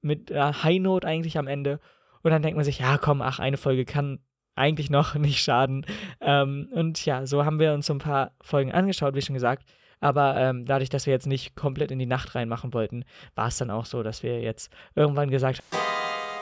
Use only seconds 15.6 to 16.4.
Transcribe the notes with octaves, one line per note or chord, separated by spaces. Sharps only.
G#3 B3 G4 D#5 F5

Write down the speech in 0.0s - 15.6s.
mit äh, High Note eigentlich am Ende. Und dann denkt man sich, ja, komm, ach, eine Folge kann eigentlich noch nicht schaden. Ähm, und ja, so haben wir uns so ein paar Folgen angeschaut, wie schon gesagt. Aber ähm, dadurch, dass wir jetzt nicht komplett in die Nacht reinmachen wollten, war es dann auch so, dass wir jetzt irgendwann gesagt